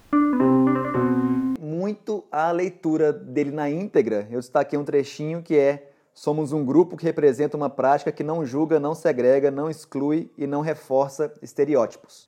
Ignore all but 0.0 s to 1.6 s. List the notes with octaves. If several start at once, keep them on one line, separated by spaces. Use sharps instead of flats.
D4
B3
C3 C4
D4
C4
D4
B2 C4